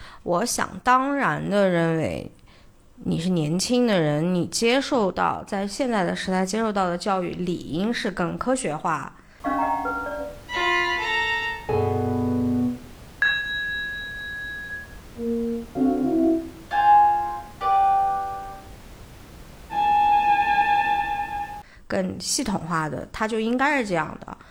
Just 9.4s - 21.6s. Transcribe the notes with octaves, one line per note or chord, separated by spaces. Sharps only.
C#4 D4 D#5 F5 C#6
D#5 F#5 G5 A#5
B4
D5
F4 B5
A4 A#5
G2 B2 B3 G#4 A4 G#5
G#6
A#3
D3 C4 F#4 F5
E4
F4 C5 G#5
G4 B4 D5
G#5 A5